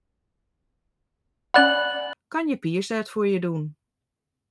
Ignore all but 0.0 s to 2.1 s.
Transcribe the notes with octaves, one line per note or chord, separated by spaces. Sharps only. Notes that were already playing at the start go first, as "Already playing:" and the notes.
C#4 D5 F#5 B5 F#6 F#7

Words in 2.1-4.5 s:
kan je piercer het voor je doen.